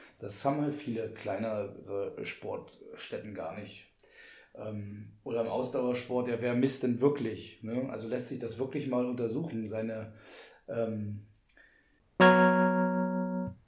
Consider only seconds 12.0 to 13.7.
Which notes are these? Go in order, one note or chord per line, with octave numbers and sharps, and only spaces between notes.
F#3 B3 C#5 A#5 F6 G#6